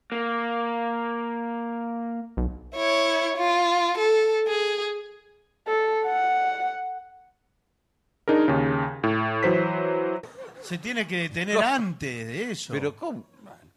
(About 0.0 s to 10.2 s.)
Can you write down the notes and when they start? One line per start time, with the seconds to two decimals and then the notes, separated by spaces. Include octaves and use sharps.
0.12 A#3
2.37 B1
2.75 E4 C#5
3.37 F4
3.98 A4
4.48 G#4
5.68 A4
6.06 F#5
8.28 D4 D#4 G#4 A#4
8.48 D#2 C#3
9.03 A2
9.43 E3 F#3 C5 B6